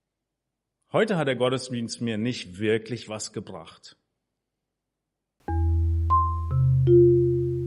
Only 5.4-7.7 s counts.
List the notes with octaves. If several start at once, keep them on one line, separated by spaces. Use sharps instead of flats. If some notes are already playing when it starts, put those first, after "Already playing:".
E2
C6
C3
F4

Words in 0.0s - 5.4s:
heute hat der Gottesdienst mir nicht wirklich was gebracht.